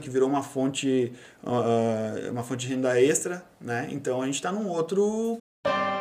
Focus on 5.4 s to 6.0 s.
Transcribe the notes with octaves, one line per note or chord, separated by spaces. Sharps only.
G3 C4 G4 D5